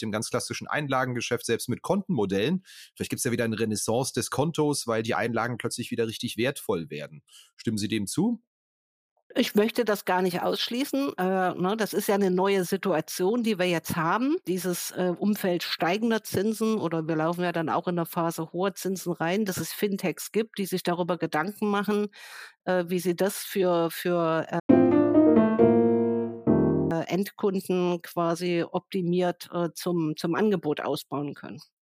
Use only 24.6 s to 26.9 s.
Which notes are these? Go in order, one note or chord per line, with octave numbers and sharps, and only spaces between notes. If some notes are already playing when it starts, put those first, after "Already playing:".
A2 F3 C4
D4
D#4
A#3
A3
A2 F3 A#3
F2 D#3 G3 A3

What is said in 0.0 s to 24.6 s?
dem ganz klassischen Einlagengeschäft, selbst mit Kontenmodellen, vielleicht gibt's ja wieder eine Renaissance des Kontos, weil die Einlagen plötzlich wieder richtig wertvoll werden. Stimmen Sie dem zu? Ich möchte das gar nicht ausschließen. Äh, ne, das ist ja eine neue Situation, die wir jetzt haben. Dieses äh, Umfeld steigender Zinsen oder wir laufen ja dann auch in der Phase hoher Zinsen rein, dass es Fintechs gibt, die sich darüber Gedanken machen, äh, wie sie das für, für